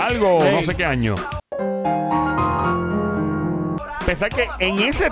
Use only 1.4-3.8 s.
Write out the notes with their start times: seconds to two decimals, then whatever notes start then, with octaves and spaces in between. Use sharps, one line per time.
1.52 C#5
1.58 G3 C5
1.84 D#3 F5 G#5
2.11 D#2 A#5 C#6
2.26 F6
2.38 F1 C6 D#6
2.59 D#6
2.64 F2 C#6 F6
2.90 G#3
3.17 D#3
3.43 F2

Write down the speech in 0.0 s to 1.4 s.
algo, no sé qué año.